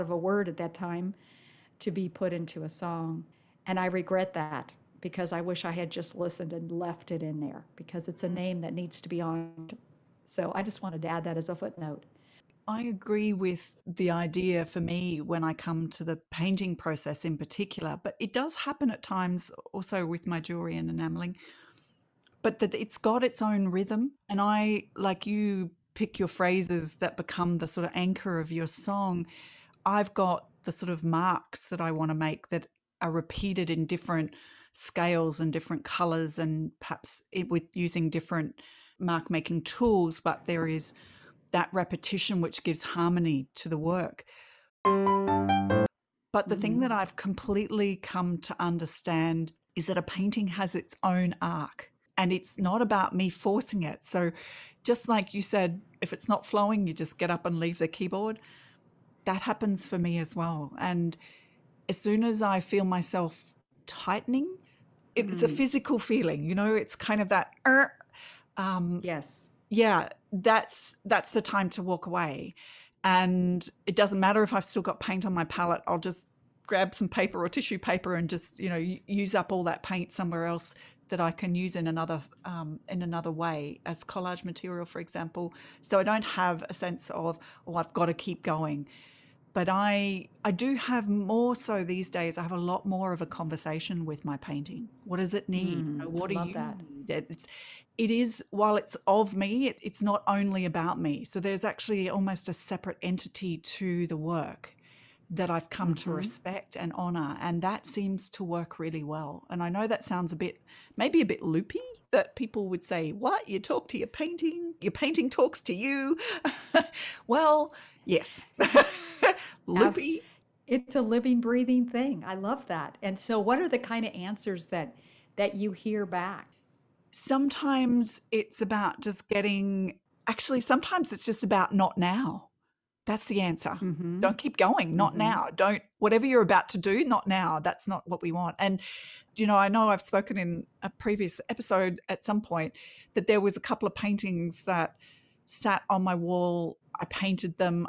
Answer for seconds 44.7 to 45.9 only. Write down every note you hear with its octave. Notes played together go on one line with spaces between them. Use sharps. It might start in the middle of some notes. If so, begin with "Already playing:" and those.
G3 C6
B5
G2 A5
G5
A2 C5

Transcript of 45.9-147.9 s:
But the mm. thing that mm. I've completely come to understand is that a painting has its own arc and it's not about me forcing it. So, just like you said, if it's not flowing, you just get up and leave the keyboard. That happens for me as well. And as soon as I feel myself tightening, it's mm. a physical feeling, you know, it's kind of that, er, um, yes. Yeah, that's that's the time to walk away. And it doesn't matter if I've still got paint on my palette, I'll just grab some paper or tissue paper and just you know use up all that paint somewhere else that I can use in another um, in another way as collage material, for example. So I don't have a sense of oh I've got to keep going, but I I do have more so these days. I have a lot more of a conversation with my painting. What does it need? Mm, what do you that. need? It's it is while it's of me, it, it's not only about me. So there's actually almost a separate entity to the work that I've come mm-hmm. to respect and honor. And that seems to work really well. And I know that sounds a bit, maybe a bit loopy, that people would say, What? You talk to your painting? Your painting talks to you? well, yes. loopy. It's a living, breathing thing. I love that. And so, what are the kind of answers that that you hear back? Sometimes it's about just getting, actually, sometimes it's just about not now that's the answer. Mm-hmm. Don't keep going. Not mm-hmm. now. Don't, whatever you're about to do, not now. That's not what we want. And, you know, I know I've spoken in a previous episode at some point that there was a couple of paintings that sat on my wall. I painted them.